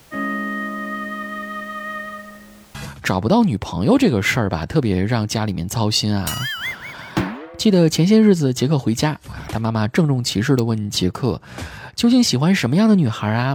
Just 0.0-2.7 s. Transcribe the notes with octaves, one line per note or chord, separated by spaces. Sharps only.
G#3 C#4 E4 D#5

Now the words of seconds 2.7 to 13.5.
找不到女朋友这个事儿吧，特别让家里面操心啊。记得前些日子杰克回家，他妈妈郑重其事地问杰克：“究竟喜欢什么样的女孩啊？